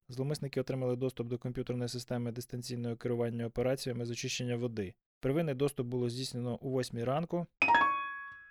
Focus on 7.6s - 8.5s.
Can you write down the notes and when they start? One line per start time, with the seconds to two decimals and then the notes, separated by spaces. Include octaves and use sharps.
7.62 D#7
7.68 A#5
7.75 G#6
7.81 C#6